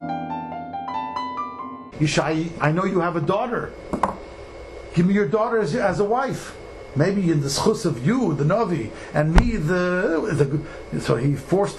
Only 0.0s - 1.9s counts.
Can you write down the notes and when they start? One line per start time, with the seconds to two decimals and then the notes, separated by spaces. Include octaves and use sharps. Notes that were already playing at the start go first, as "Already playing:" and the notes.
Already playing: F2 E3 B3 D4 F5
0.09 G5
0.30 A5
0.52 F5
0.73 G5
0.88 B5
0.94 A5
1.16 B5
1.37 D6
1.59 C6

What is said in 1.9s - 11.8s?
Yishai, I know you have a daughter. Give me your daughter as, as a wife." Maybe in the schus of you, the Navi, and me, the, the so he forced